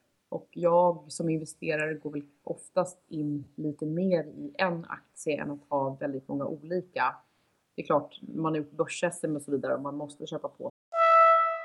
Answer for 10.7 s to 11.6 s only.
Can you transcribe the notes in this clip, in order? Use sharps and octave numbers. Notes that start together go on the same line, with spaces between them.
E5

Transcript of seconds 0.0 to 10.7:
och jag som investerare går väl oftast in lite mer i en aktie än att ha väldigt många olika det är klart, man har gjort börs och så vidare och man måste köpa på